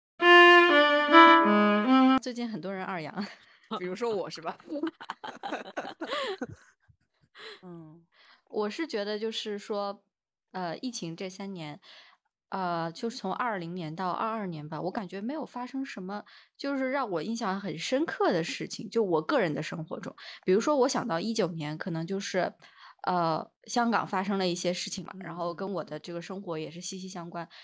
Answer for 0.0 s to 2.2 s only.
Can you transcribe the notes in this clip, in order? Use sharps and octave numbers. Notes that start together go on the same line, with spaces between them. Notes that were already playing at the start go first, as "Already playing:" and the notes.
F4
D4
D4 E4
G#3
C4